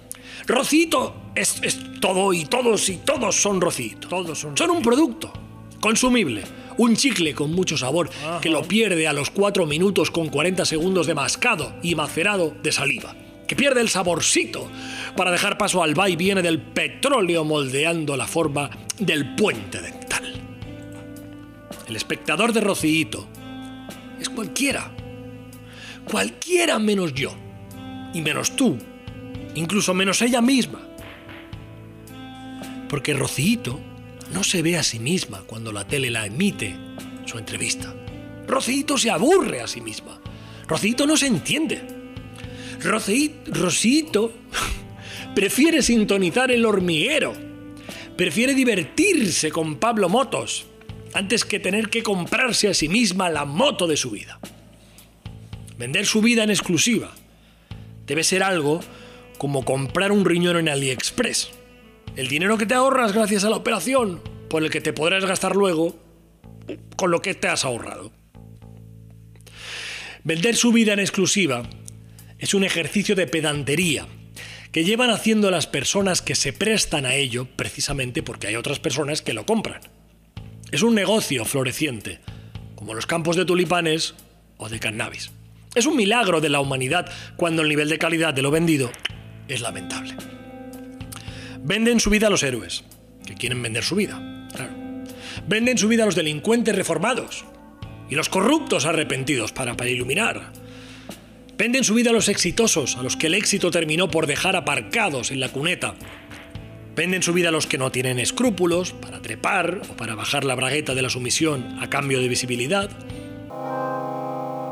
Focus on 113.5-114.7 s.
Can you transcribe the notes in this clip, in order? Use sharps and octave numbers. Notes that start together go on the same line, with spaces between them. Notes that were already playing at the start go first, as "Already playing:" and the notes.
Already playing: C#3 E3 G#3 C4
A#4
C5